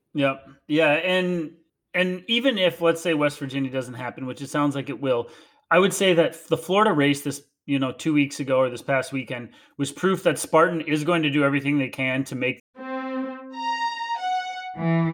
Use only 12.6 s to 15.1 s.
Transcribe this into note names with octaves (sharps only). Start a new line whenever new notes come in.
C4
A#5
F#5
E3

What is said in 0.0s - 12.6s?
Yep. Yeah, and and even if let's say West Virginia doesn't happen, which it sounds like it will, I would say that the Florida race this you know 2 weeks ago or this past weekend was proof that Spartan is going to do everything they can to make